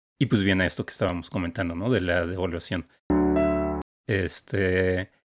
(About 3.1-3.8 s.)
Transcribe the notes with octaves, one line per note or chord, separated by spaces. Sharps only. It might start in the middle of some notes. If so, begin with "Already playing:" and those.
Already playing: D2 D3 F#3
E5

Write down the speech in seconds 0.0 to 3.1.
y pues viene esto que estábamos comentando, ¿no? De la devaluación.